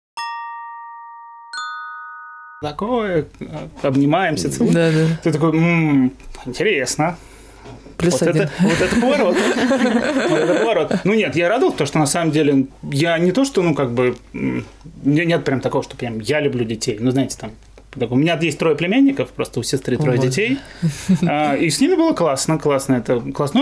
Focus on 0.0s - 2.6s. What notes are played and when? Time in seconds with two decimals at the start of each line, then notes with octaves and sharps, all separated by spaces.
0.17 A#5 D6 A#6
1.53 D#6 F#6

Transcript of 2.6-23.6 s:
такое?» Обнимаемся, целуемся. Да, да. Ты такой «М, «Интересно». Плюс вот один. Это, вот это поворот. Вот это поворот. Ну нет, я радовал, то, что на самом деле я не то, что, ну, как бы, нет прям такого, что прям я люблю детей. Ну, знаете, там, так, у меня есть трое племянников, просто у сестры трое детей. А, И с ними было классно, классно. Это классный